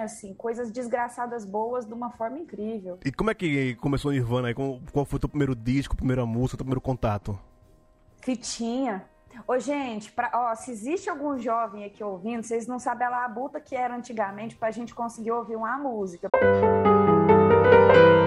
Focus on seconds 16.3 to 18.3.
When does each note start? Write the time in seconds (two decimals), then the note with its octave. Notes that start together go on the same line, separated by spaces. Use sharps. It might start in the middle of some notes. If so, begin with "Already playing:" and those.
16.34 C5
16.41 G2 B4
16.62 G2 A4
16.85 G3 G#4
17.07 E3 G#4
17.29 G2 A4
17.50 G2 A#4
17.64 B4
17.72 G3 A#4
17.89 C5
17.94 E3 B4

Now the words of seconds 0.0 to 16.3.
Assim, coisas desgraçadas boas de uma forma incrível. E como é que começou o Nirvana? Qual foi o teu primeiro disco, primeira música, teu primeiro contato? Fitinha. Ô, gente, pra, ó, se existe algum jovem aqui ouvindo, vocês não sabem a labuta que era antigamente pra gente conseguir ouvir uma música.